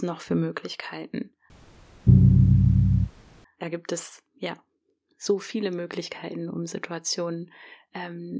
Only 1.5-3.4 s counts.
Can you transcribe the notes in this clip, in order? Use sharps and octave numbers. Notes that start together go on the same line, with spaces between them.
B1 G2 C3 F#3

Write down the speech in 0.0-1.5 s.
noch für Möglichkeiten?